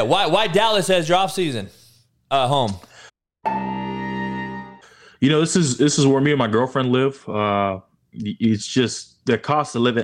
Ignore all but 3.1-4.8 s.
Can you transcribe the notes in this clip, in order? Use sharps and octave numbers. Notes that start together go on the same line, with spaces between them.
C2 G3 D4 G#4 A5 A#5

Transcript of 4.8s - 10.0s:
You know, this is this is where me and my girlfriend live. Uh, it's just the cost of living.